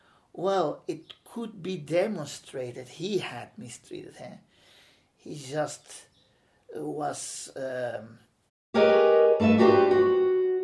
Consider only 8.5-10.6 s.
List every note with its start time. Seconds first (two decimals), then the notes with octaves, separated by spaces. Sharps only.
8.74 G4 G#4 A#4 B4 C#5 D#5
9.40 A3 A4 B4 D#5 E5
9.58 D4 F#4 G4 A4 B4 C5
9.91 F#4